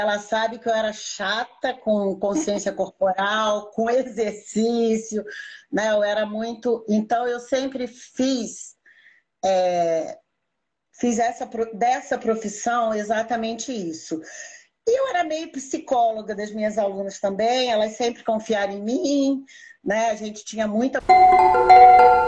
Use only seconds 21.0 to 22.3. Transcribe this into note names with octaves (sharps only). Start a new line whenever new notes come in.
F#4 F#5
F#4
A5
B4
F#5
B4
B4 A5